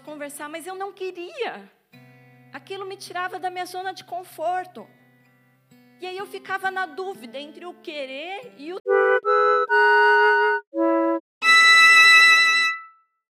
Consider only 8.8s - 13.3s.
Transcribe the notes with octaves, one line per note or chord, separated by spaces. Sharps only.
G4 A4 B4
G#4 B4 E6
G#4 A#5 F#6 G6
E4 C#5
E6 B6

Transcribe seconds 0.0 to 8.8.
conversar, mas eu não queria. Aquilo me tirava da minha zona de conforto. E aí eu ficava na dúvida entre o querer e o